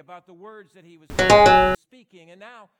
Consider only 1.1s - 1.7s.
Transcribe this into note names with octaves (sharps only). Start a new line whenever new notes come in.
F#3
G#3
F#3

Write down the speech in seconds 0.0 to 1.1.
about the words that he was